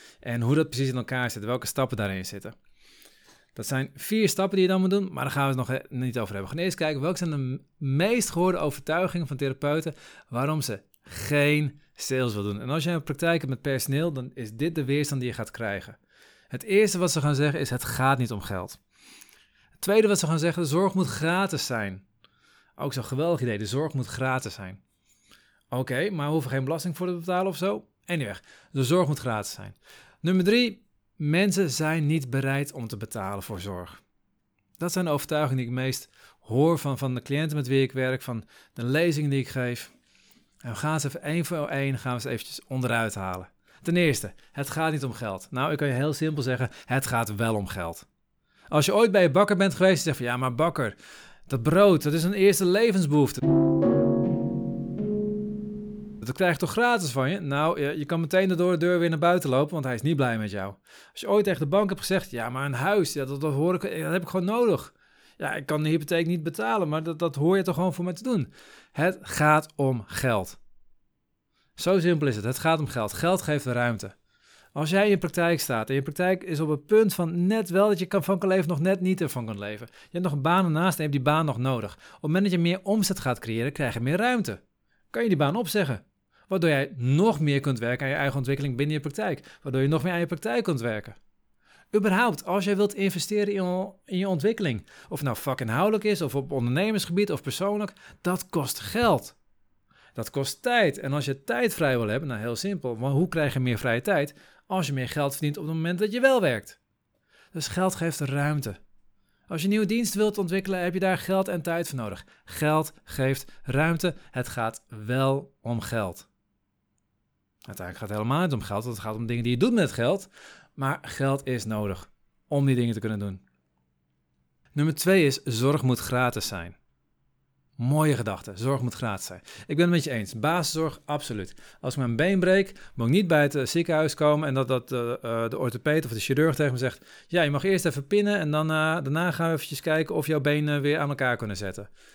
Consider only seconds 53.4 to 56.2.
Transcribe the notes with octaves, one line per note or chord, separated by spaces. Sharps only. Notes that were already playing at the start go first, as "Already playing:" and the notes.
D3 C4 E4 F#4
C#3 A#3 F#4 C#5
D#3 F#3
G#3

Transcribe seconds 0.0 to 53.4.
en hoe dat precies in elkaar zit, welke stappen daarin zitten. Dat zijn vier stappen die je dan moet doen, maar daar gaan we het nog niet over hebben. We gaan eerst kijken welke zijn de meest gehoorde overtuigingen van therapeuten waarom ze geen sales wil doen. En als jij een praktijk hebt met personeel, dan is dit de weerstand die je gaat krijgen. Het eerste wat ze gaan zeggen is: het gaat niet om geld. Het tweede wat ze gaan zeggen: de zorg moet gratis zijn. Ook zo'n geweldig idee, de zorg moet gratis zijn. Oké, maar we hoeven geen belasting voor te betalen of zo. Anyway, de zorg moet gratis zijn. Nummer drie, Mensen zijn niet bereid om te betalen voor zorg. Dat zijn de overtuigingen die ik meest hoor van, van de cliënten met wie ik werk, van de lezingen die ik geef. En we gaan ze even één voor één gaan we ze eventjes onderuit halen. Ten eerste, het gaat niet om geld. Nou, ik kan je heel simpel zeggen, het gaat wel om geld. Als je ooit bij je bakker bent geweest en zegt van ja, maar bakker, dat brood, dat is een eerste levensbehoefte.